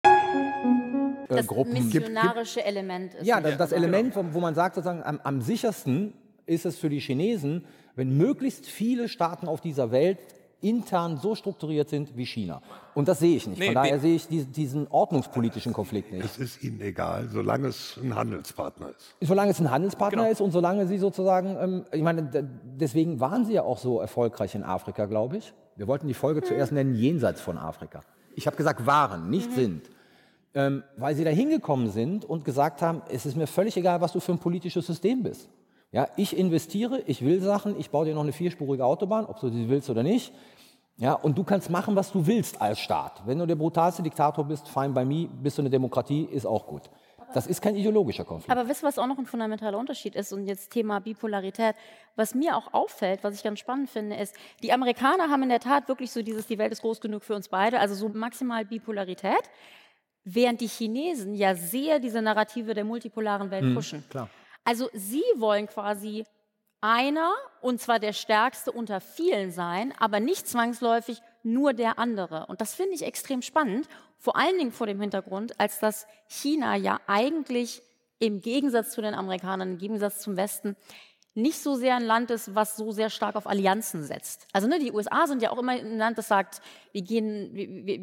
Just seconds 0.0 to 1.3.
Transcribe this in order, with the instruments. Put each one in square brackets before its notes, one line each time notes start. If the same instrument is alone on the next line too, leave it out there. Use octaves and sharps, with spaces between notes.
[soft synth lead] F#4 [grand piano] G#5
[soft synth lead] C#4
B3
C#4